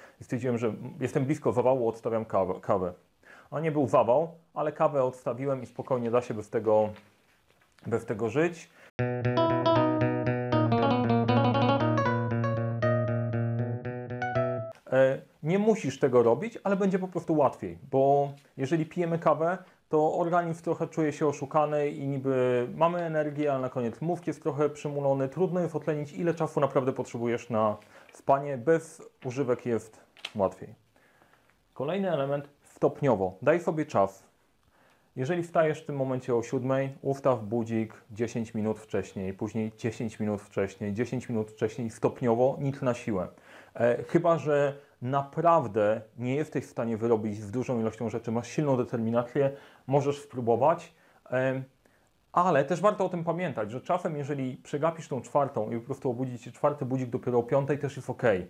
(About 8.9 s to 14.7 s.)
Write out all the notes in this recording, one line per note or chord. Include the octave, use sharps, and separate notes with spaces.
B2
B2
E4
B2
E4
B2 D#4
B2
B2
A#2 D#4
A#3
A#2 C#4
B3
A#2
A#3
A#2 B3
C#4
B3
A#2 C#4
B3
C#4
A#2 D#4
C#5
A#2 B4
A#2
C#5
A#2
A#2 D#5
A#2
A#2
B2
B2
B2
F#5
B2 E5